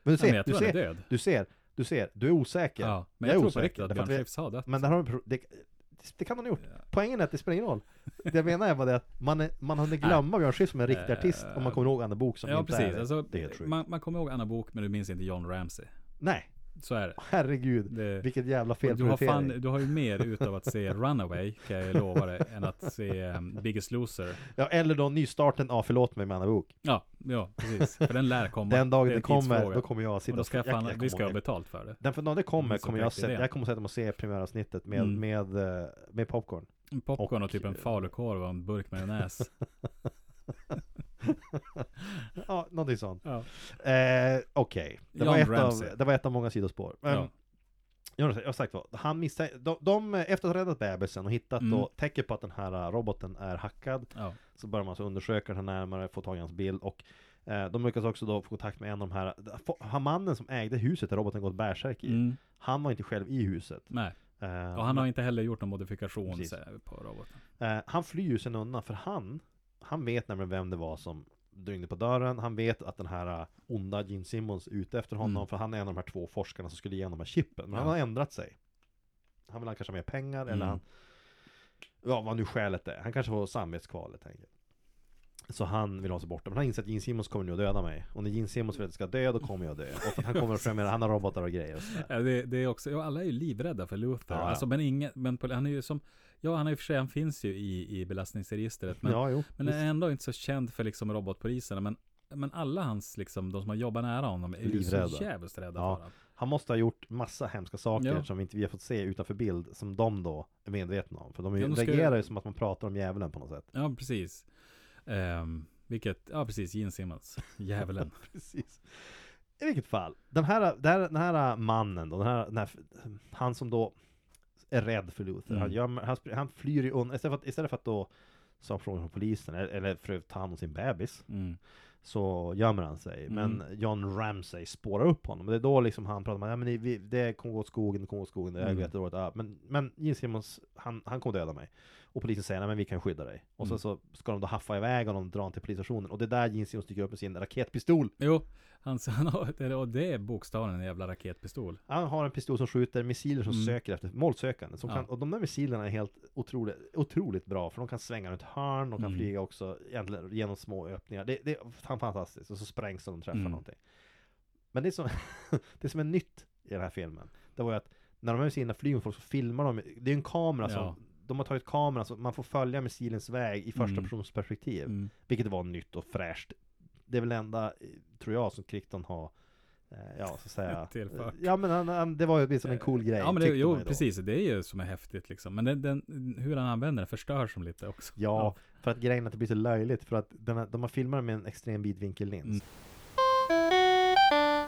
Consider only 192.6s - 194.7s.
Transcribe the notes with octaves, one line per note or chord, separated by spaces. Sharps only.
C5
E4
F#4
G5
D4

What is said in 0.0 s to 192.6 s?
Men du Ja, men ser, du är ser, du ser, du ser, du är osäker. Ja, men jag, är tror på osäker, riktigt att Björn Skifs har dött. Men där har vi, det, det kan han ha gjort. Poängen är att det spelar ingen roll. Det jag menar är bara det att man, är, man har hunnit glömma Björn Skifs som en riktig Eh, artist om man kommer ihåg Anna Bok som Ja, inte precis. är det. Alltså, det man, man kommer ihåg Anna Bok men du minns inte John Ramsey. Nej, Så är det. herregud. det Vilket jävla och du, har felprioritering. fan, du har ju mer utav att se Runaway, kan jag lova dig, än att se um, Biggest Loser. Ja, eller då nystarten av Förlåt mig med Anna Bok. Ja, ja, precis. För den lär komma. Den dagen det, kommer, tidsfråga. då kommer jag Och sitta då ska jag fan, vi ska ha betalt för det. Den för när det kommer Mm, kommer jag sätta, jag kommer sätta mig och se premiäravsnittet med, Mm. med, eh, med popcorn. Popcorn och, Och- typ en falukorv och en burk majonnäs. Ja, någonting sånt. ja. Eh, Okej, det, John var ett Ramsey. av, det var ett av många sidospår. Men, Ja. Jag har sagt vad, han misstänker, de, de, efter att ha räddat bebisen och hittat Mm. då tecken på att den här eh, roboten är hackad ja. Så börjar man alltså undersöka den här närmare, få tag i hans bild och eh, De lyckas också då få kontakt med en av de här Han mannen som ägde huset där roboten gått bärsärk i Mm. Han var inte själv i huset Nej. eh, Och han har inte heller gjort någon modifikation på roboten. eh, Han flyr ju sen undan för han Han vet nämligen vem det var som ringde på dörren Han vet att den här eh, onda Gene Simmons är ute efter honom Mm. För han är en av de här två forskarna som skulle ge honom de här chippen Men Ja. han har ändrat sig Han vill ha kanske ha mer pengar eller Mm. han Ja vad nu skälet är Han kanske får samvetskval helt enkelt Så han vill ha sig borta Men han inser att Gene Simmons kommer nu att döda mig Och när Gene Simmons vill att jag ska dö då kommer jag dö Och för att han kommer att främja Han har robotar och grejer och. Ja, det, det är också, ja, alla är ju livrädda för Luther. Ja, ja. Alltså, men ingen, men han är ju som, ja han är i och för sig, han finns ju i, i belastningsregistret. Men, Ja jo men visst. är ändå inte så känd för liksom robotpoliserna. Men, men alla hans, liksom, de som har jobbat nära honom är ju Livrädda. så jävligt rädda Ja. för honom. Han måste ha gjort massa hemska saker Ja. som inte vi har fått se utanför bild Som de då är medvetna om För de Ja, de reagerar ju som att man pratar om djävulen på något sätt Ja, precis. Ehm, vilket, ja precis, Gene Simmons, djävulen. Precis I vilket fall Den här, den här, den här mannen då den här, den här, Han som då Är rädd för Luther Mm. han, gömmer, han, han flyr ju undan Istället för att, istället för att då Sa frågan från polisen eller, för att ta hand om sin bebis Mm. så gömmer han sig. Mm. Men John Ramsay spårar upp honom. Det är då liksom han pratar om att ja, men det- vi, det kommer gå åt skogen, det kommer gå åt skogen, det är Mm. jättedåligt. Ja, men, men Gene Simmons, han, han kommer döda mig. Och polisen säger, nej men vi kan skydda dig. Och Mm. sen så ska de då haffa iväg honom och dra honom till polisstationen. Och det är där Gene Simmons dyker upp med sin raketpistol. Jo, han, han har, och det är bokstavligen en jävla raketpistol. Han har en pistol som skjuter missiler som Mm. söker efter målsökande. Som Ja. kan, och de där missilerna är helt otroligt, otroligt bra. För de kan svänga runt hörn, de kan Mm. flyga också genom små öppningar. Det, det är fan fantastiskt. Och så sprängs de och de träffar Mm. någonting. Men det som, det som är nytt i den här filmen, det var ju att när de här missilerna flyger mot folk så filmar de, det är en kamera som, Ja. De har tagit kameran så man får följa missilens väg i första Mm. persons perspektiv. Mm. Vilket var nytt och fräscht. Det är väl det enda, eh, tror jag, som Crichton har eh, Ja, så att säga Tillfört. Ja men han, han, det var ju åtminstone en cool grej Ja men det, jo precis, det är ju som är häftigt liksom. Men den, den, hur han använder den förstör som lite också. Ja, för att grejen är att det blir så löjligt För att den här, de har filmat med en extrem vidvinkellins Mm.